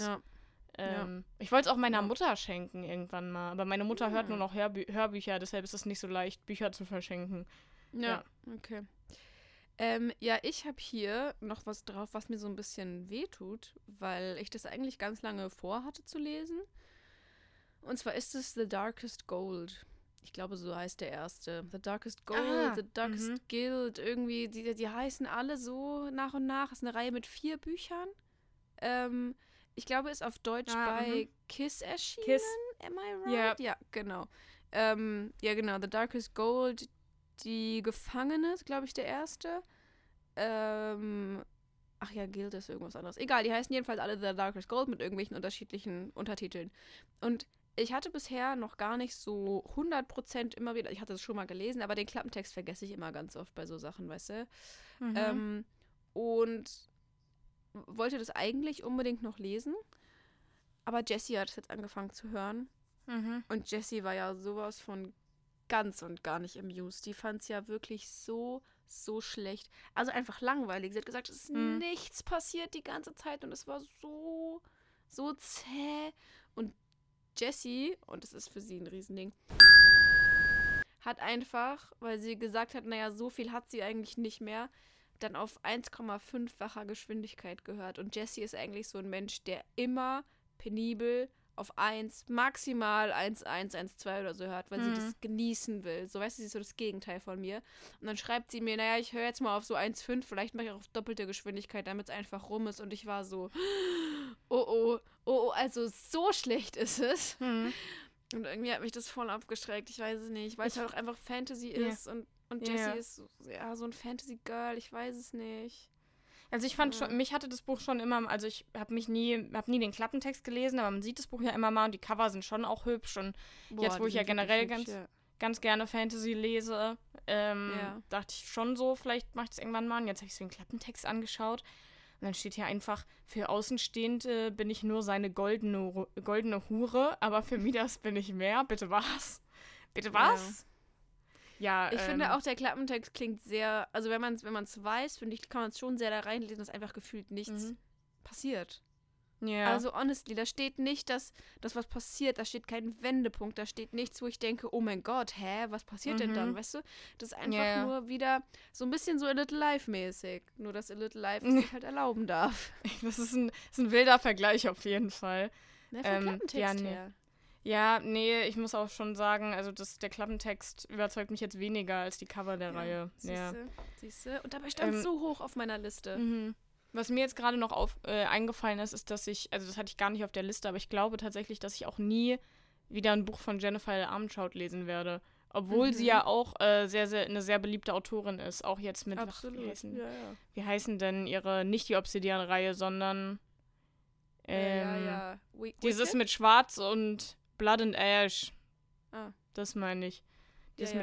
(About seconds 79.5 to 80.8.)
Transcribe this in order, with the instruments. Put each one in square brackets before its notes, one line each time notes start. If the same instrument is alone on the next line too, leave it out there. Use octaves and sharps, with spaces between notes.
[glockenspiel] G#6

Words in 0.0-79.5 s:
Ja. Ähm, Ich wollte es auch meiner Mutter schenken irgendwann mal. Aber meine Mutter hört nur noch Hörbü Hörbücher, deshalb ist es nicht so leicht, Bücher zu verschenken. Ja, okay. Ähm, ja, ich habe hier noch was drauf, was mir so ein bisschen wehtut, weil ich das eigentlich ganz lange vorhatte zu lesen. Und zwar ist es The Darkest Gold. Ich glaube, so heißt der erste. The Darkest Gold, Ah, The Darkest mhm. Guild. Irgendwie, die, die heißen alle so nach und nach. Es ist eine Reihe mit vier Büchern. Ähm, ich glaube, ist auf Deutsch Ah, bei mhm. Kiss erschienen. Kiss. Am I right? Ja. Ja, genau. Ähm, ja, genau. The Darkest Gold, die Gefangene, ist, glaube ich, der erste. Ähm, ach ja, Guild ist irgendwas anderes. Egal, die heißen jedenfalls alle The Darkest Gold mit irgendwelchen unterschiedlichen Untertiteln. Und ich hatte bisher noch gar nicht so 100% immer wieder, ich hatte es schon mal gelesen, aber den Klappentext vergesse ich immer ganz oft bei so Sachen, weißt du? Mhm. Ähm, und wollte das eigentlich unbedingt noch lesen. Aber Jessie hat es jetzt angefangen zu hören. Mhm. Und Jessie war ja sowas von ganz und gar nicht amused. Die fand es ja wirklich so, so schlecht. Also einfach langweilig. Sie hat gesagt, es ist Hm. nichts passiert die ganze Zeit und es war so, so zäh. Und Jessie, und das ist für sie ein Riesending,